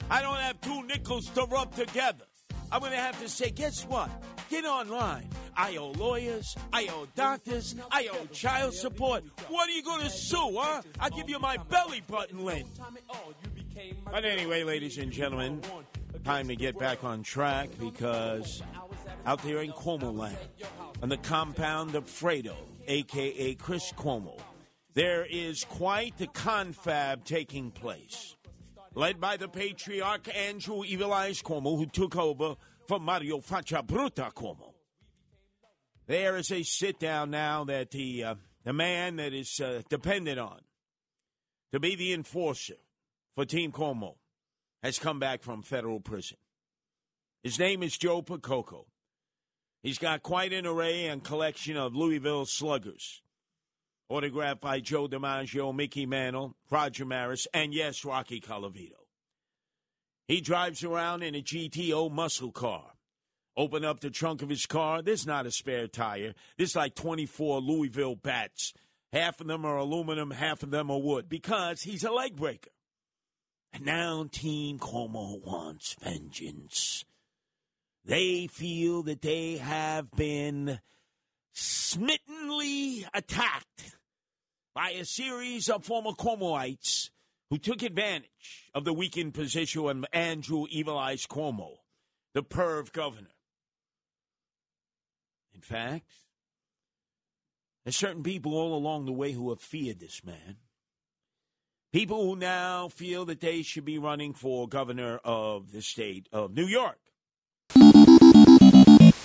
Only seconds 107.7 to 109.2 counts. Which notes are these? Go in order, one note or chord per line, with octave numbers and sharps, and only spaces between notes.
C4
A3 D4
A3 D4
C4 E4
C4 E4
A3 D4
C4 E4
G3 C4
G3 C4
A3 D4
E3 A3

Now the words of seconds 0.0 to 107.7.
I don't have two nickels to rub together. I'm gonna have to say, guess what? Get online. I owe lawyers. I owe doctors. I owe child support. What are you gonna sue, huh? I'll give you my belly button lint. But anyway, ladies and gentlemen, time to get back on track because out there in Cuomo land, on the compound of Fredo, aka Chris Cuomo, there is quite the confab taking place. Led by the patriarch Andrew Evil Eyes Cuomo, who took over from Mario Faccia Bruta Cuomo. There is a sit down now that the, uh, the man that is uh, dependent on to be the enforcer for Team Cuomo has come back from federal prison. His name is Joe Percoco. He's got quite an array and collection of Louisville sluggers, autographed by Joe DiMaggio, Mickey Mantle, Roger Maris, and yes, Rocky Colavito. He drives around in a GTO muscle car. Open up the trunk of his car. There's not a spare tire. There's like 24 Louisville bats. Half of them are aluminum, half of them are wood, because he's a leg breaker. And now Team Cuomo wants vengeance. They feel that they have been smittenly attacked by a series of former Cuomoites who took advantage of the weakened position of Andrew Evil Eyes Cuomo, the perv governor. In fact, there's certain people all along the way who have feared this man. People who now feel that they should be running for governor of the state of New York.